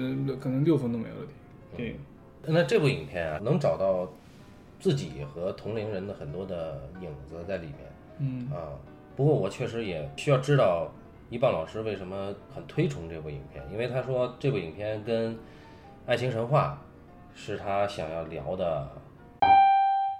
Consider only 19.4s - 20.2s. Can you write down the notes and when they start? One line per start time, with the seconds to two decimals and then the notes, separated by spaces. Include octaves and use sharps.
19.42 G5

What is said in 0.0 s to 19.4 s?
可能六分都没有的电影。那这部影片啊，能找到自己和同龄人的很多的影子在里面。嗯啊，不过我确实也需要知道一棒老师为什么很推崇这部影片，因为他说这部影片跟《爱情神话》是他想要聊的，就